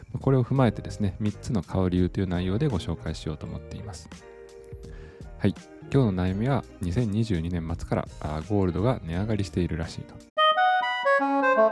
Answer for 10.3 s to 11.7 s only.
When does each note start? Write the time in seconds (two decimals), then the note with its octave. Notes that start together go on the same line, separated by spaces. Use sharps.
10.37 D#5
10.57 F#5
10.82 B5
11.05 C#5
11.20 C#4
11.42 C5
11.57 A3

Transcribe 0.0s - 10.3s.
これを踏まえてですね、3つの買う理由という内容でご紹介しようと思っています。はい。今日の悩みは、2022年末からあゴールドが値上がりしているらしいと。